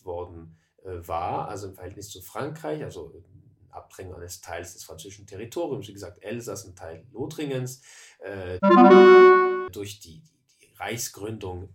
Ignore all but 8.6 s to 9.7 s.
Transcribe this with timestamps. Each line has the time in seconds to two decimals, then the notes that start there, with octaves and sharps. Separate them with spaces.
8.63 G3
8.70 F4
8.77 B3
8.83 G3
8.90 F#4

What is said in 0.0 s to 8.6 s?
worden äh, war, also im Verhältnis zu Frankreich, also Abdrängung eines Teils des französischen Territoriums, wie gesagt, Elsass, ein Teil Lothringens, äh,